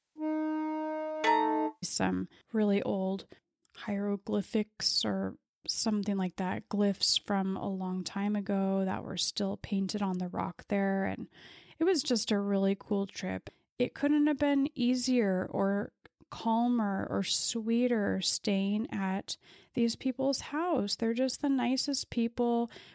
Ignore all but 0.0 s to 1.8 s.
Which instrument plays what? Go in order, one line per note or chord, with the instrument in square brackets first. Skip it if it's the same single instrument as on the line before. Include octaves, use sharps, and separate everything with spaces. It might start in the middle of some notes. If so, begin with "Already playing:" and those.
[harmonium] D#4
[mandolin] A3 A#5